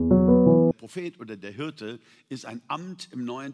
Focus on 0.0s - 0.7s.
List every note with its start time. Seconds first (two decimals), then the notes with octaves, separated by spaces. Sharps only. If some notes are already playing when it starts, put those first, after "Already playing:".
Already playing: E2
0.11 F#3
0.28 B3
0.46 E3